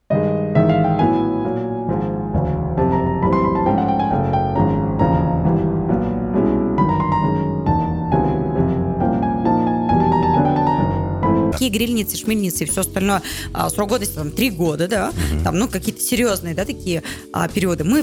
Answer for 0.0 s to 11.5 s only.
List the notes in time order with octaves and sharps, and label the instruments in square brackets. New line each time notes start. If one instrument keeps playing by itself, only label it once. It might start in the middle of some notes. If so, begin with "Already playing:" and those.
[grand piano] G2 D#3 G#3 D#5
A1 G#2 D#3 G#3 E5
F5
G5
A2 F#3 B3 E4 G#5
A#2 F#3 A#3
G#1 G#2 F3 G#3
E1 D2 C#3 F#3
F#1 F2 C3 A5
A#5
A#5
B1 A2 E3 G3 C4 B5
C6
B5
A5
G#2 F3 A3 C#4 G5
F#5
G5
G#5
F#1 F#2 C#3 F#3 A3 G5
G5
G#1 G#2 F3 G#3 C#4 A#5
E1 D#2 C#3 F3 A#5
G#1 G2 E3 G3
B1 A#2 F#3 B3
C2 B2 G#3 C#4 E4
G1 F#2 D#3 B5
A#5
C6
A#5
F#2 D#3 G#3 C#4
E1 D#2 D#3 A5
C#2 C3 D#3 F#3 B3 G#5
F#1 F2 C3
C2 A#2 F3 A#3 C#4 G5
G#5
A#2 F3 A#3 D#4 A5
G#5
F1 E2 B2 G3 G#5
A5
A#5
A5
F2 D3 F#3 B3 D4 G#5
G5
A5
A#5
F#1 F#2 D#3
G#2 E3 A3 C4 E4 B5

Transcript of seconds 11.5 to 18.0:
такие грильницы, шмельницы и все остальное. а, срок годности там три года, да. Там, ну, какие-то серьезные, да, такие а, периоды. Мы